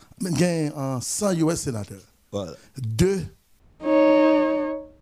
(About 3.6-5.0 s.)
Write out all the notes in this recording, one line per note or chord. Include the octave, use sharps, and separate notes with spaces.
D#4 C#5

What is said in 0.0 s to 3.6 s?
il y a 100 US sénateurs. Deux